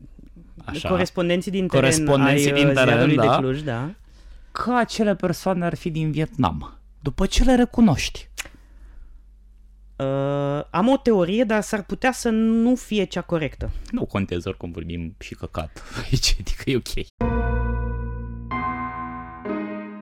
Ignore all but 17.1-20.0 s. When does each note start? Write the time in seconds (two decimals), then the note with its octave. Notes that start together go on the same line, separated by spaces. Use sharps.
17.21 A#1 A#3 B4
18.51 E2 C6
19.45 G#3 D#4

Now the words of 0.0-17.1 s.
așa, corespondenții din teren corespondenții ai din uh, teren, da, de Cluj, da, că acele persoane ar fi din Vietnam, după ce le recunoști. Uh, am o teorie, dar s-ar putea să nu fie cea corectă. Nu contează oricum vorbim și căcat aici, adică e ok.